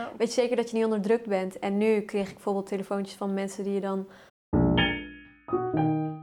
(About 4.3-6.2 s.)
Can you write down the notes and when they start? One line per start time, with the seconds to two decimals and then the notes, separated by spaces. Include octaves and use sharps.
4.53 E1 A#1
4.78 G#6 A6 C#7 D#7 F7 G7
5.48 F#4 D#6
5.73 D#3 G5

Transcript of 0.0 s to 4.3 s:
Weet je zeker dat je niet onder druk bent? En nu kreeg ik bijvoorbeeld telefoontjes van mensen die je dan,